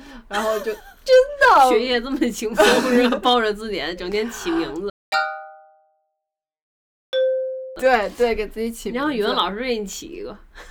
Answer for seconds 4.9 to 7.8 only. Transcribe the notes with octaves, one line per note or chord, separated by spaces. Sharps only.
D#5 G5 A#5 D#6 F6 F#6
C5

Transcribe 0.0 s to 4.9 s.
然后就真的 学业这么轻松，是吧抱着字典整天起名字。